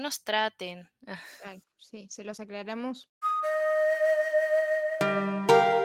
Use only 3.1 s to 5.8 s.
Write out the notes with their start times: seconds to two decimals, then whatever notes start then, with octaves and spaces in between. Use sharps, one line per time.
3.23 D#6
3.43 D#5
5.01 G3
5.49 G4 A#4 F5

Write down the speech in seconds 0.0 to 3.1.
nos traten. Claro, sí, se los aclaramos